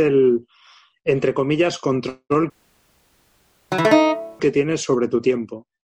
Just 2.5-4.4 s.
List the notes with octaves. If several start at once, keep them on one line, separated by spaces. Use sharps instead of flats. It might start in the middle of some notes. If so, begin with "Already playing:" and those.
F#3
E3
A3
D#4